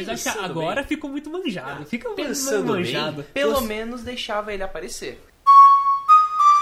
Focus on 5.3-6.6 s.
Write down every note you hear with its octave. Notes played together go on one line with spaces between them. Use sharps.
C#6
D#6
D6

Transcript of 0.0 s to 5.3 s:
Mas acho que agora bem. ficou muito manjado. Fica muito Pensando bem. manjado. Pelo Você- menos deixava ele aparecer.